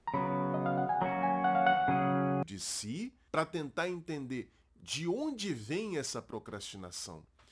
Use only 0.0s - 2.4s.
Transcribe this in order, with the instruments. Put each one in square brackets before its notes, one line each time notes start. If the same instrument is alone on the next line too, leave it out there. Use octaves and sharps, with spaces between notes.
[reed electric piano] A#5
[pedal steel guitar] C#3 F#3 B3 [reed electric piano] B5
[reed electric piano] D#5
F5
F#5
G#5
[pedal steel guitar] F#3 A#3 C#4 F#4 [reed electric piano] A#5
[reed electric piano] G#5
F#5
F5
F#5
[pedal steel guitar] C#3 F#3 C#4 G#4